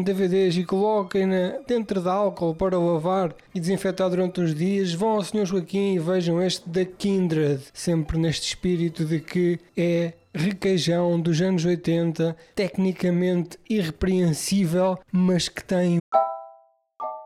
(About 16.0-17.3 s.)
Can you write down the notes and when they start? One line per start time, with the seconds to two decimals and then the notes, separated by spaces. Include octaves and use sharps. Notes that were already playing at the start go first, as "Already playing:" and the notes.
16.12 E5 G5 B5 E6
17.00 D#5 F#5 A5 D6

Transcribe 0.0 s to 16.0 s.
de DVDs e coloquem-na dentro de álcool para lavar e desinfetar durante uns dias. Vão ao Sr. Joaquim e vejam este da Kindred, sempre neste espírito de que é requeijão dos anos 80, tecnicamente irrepreensível, mas que tem